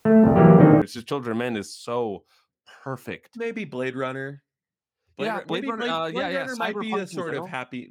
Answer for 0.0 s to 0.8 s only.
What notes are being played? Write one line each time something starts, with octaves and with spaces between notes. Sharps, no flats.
A3
C2 F2
E3 F#3 A#3 G4
D#3 A#3 C4 D4 D#4